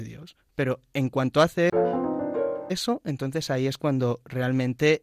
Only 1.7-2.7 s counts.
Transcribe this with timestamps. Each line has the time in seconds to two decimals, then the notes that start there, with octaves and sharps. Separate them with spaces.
1.72 F3 A4 C#5 F5 A5
1.83 B3
1.93 C4
2.04 D#4
2.19 D4
2.34 F4 A#4 C#5